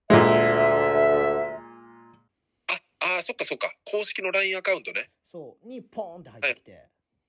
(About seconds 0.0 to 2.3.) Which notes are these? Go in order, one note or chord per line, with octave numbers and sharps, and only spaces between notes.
D2 A#2 D3 G#3 E5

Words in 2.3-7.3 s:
あ、あーそっかそっか。公式の LINE アカウントね。そう。にポーンって入ってきて。